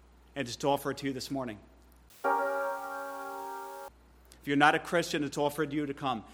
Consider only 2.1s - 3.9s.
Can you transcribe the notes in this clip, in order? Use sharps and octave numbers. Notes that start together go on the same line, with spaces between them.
C#4 G4 A#4 A#5